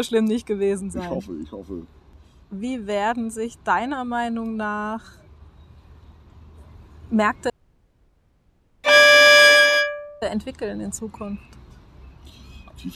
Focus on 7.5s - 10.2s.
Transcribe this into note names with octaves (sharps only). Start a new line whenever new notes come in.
D5 G#6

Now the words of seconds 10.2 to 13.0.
entwickeln in Zukunft? Wie